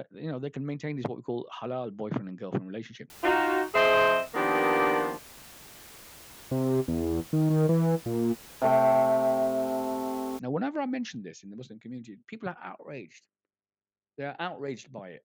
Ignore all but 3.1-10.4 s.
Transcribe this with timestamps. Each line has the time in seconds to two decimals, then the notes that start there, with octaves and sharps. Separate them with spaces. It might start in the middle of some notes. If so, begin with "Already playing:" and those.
3.24 D#4 F4 F#4
3.74 F3 C4 G#4 C5 D#5 E5
4.35 D#3 F3 A#3 B3 D4 G4
6.51 C3
6.88 E2
7.33 D#3
7.50 D#3
7.69 E3
8.06 A#2
8.62 C3 A3 G5